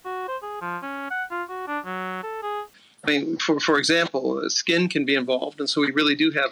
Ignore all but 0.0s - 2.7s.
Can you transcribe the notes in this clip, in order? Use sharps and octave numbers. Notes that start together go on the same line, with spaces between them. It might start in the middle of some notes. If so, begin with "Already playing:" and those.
F#4
C5
G#4
F3
C#4
F#5
F4
F#4
D4
F#3
A4
G#4